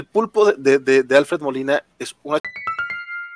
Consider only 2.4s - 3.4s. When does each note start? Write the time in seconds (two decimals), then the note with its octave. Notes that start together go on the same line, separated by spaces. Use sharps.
2.45 B6
2.56 C#7
2.67 E6
2.79 F6
2.90 C7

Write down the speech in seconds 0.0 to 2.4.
pulpo de, de, de, Alfred Molina es una